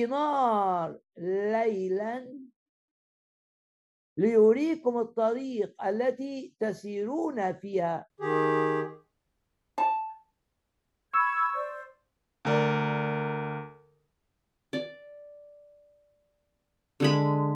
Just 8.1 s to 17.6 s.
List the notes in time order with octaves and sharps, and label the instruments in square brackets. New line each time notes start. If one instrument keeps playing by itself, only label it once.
[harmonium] D#3 G4 G#4
[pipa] A5
[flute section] B5 G#6 [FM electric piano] C#6 E6
[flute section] C5 D5
[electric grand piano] D2 A#4 D5
[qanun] D5
D3 G#3 B5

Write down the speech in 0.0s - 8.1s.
نار ليلا ليريكم الطريق التي تسيرون فيها